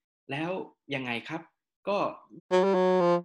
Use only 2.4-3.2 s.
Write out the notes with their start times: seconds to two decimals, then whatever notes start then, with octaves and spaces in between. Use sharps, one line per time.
2.52 F#3
2.63 G3
2.74 F#3
3.00 F3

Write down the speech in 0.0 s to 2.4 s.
แล้วยังไงครับก็